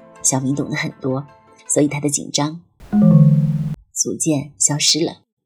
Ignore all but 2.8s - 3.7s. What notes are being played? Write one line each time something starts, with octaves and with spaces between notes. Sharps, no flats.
G#3
E3
D3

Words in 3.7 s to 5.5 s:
逐渐消失了，